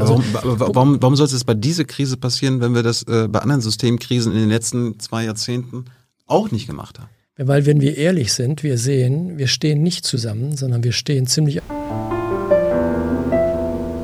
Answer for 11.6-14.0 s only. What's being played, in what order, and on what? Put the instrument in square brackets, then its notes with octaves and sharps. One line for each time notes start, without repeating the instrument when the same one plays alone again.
[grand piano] D4
A2
F4
G3
[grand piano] F3 [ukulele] D5
[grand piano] E2
A#3
C3
[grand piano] F3 [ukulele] E5
[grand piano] E2
A#3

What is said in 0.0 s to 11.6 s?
Also, warum, warum, warum soll es bei dieser Krise passieren, wenn wir das äh, bei anderen Systemkrisen in den letzten zwei Jahrzehnten auch nicht gemacht haben? Weil wenn wir ehrlich sind, wir sehen, wir stehen nicht zusammen, sondern wir stehen ziemlich